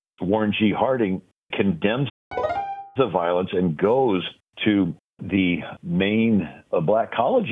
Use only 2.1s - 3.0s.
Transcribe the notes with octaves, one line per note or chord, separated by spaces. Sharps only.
F#5
B4
D#5
F5
G5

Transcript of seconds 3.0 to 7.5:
the violence and goes to the main uh, black college